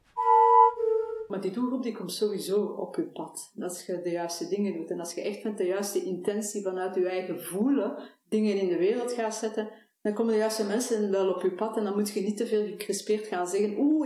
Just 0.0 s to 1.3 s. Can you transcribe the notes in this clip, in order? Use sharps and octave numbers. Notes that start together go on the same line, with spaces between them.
A#4 A5 B5
A4 A#4